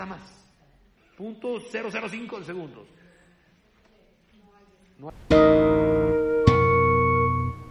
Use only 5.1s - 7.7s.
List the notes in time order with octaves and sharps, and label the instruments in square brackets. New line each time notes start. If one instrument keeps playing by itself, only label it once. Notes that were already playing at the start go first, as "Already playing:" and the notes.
[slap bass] A1 D2 A2 [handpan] D#4 D#5 [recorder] A#4
[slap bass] F2 B2 B3 [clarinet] C#6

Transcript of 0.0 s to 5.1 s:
más. Punto 005 de segundos. No